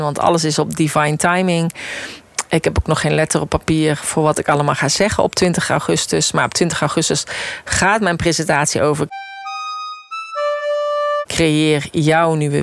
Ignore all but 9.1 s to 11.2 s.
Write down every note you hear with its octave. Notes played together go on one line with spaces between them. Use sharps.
G5
D#6
E6
D5
D5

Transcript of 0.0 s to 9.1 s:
want alles is op divine timing. Ik heb ook nog geen letter op papier voor wat ik allemaal ga zeggen op 20 augustus. Maar op 20 augustus gaat mijn presentatie over